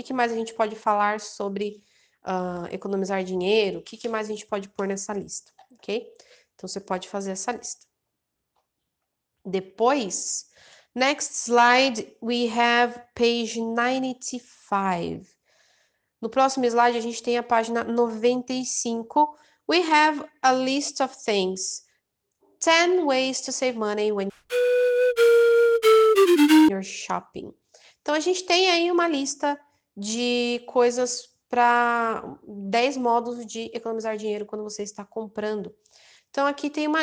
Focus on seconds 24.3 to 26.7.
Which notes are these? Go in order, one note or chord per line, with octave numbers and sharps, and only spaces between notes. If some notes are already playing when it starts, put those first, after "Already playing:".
B4
A#4
A4
G4
F4
D4
D#4